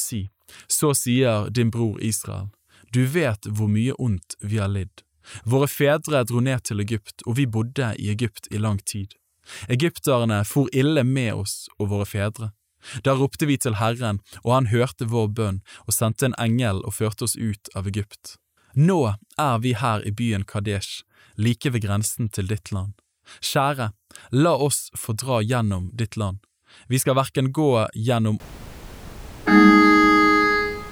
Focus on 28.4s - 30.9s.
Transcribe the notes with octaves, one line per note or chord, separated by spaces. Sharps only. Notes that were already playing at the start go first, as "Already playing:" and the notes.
G3 G#3 A#3 D#4 G#4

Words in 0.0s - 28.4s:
si, så sier din bror Israel, du vet hvor mye ondt vi har lidd. Våre fedre dro ned til Egypt, og vi bodde i Egypt i lang tid. Egypterne for ille med oss og våre fedre. Da ropte vi til Herren, og han hørte vår bønn og sendte en engel og førte oss ut av Egypt. Nå er vi her i byen Kadesh, like ved grensen til ditt land. Kjære, la oss få dra gjennom ditt land. Vi skal hverken gå gjennom